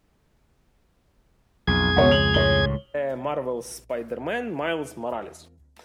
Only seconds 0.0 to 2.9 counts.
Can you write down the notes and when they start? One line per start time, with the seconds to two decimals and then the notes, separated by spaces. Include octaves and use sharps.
1.67 B1 F2 G#4 G#6
1.96 C#2 B2 C#5 F#5
2.11 F7 F#7
2.34 C#2 A2 C#5 G7